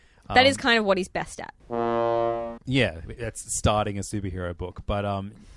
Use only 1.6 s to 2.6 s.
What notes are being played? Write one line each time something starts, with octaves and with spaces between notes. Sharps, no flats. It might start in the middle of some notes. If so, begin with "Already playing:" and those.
A#2